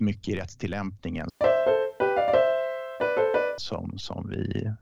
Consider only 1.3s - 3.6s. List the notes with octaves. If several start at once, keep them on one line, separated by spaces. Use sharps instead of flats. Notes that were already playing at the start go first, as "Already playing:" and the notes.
D5
C5 E5
A4 C5
G4 B4
D5 F5
D5
C5 E5
B4 D5
A4 C5
B4 D5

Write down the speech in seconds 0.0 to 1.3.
mycket i rättstillämpningen